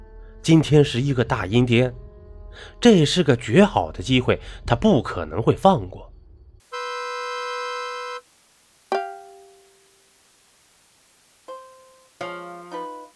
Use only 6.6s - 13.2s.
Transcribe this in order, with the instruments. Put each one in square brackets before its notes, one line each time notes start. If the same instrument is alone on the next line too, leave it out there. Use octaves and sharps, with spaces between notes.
[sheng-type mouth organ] B4 C6 E6 G6
[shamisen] G4 F5
[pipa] C5
[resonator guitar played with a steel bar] F3 [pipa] G#3 C#5 F5
[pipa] D#4 F4 B4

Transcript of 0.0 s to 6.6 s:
今天是一个大阴天，这是个绝好的机会，他不可能会放过。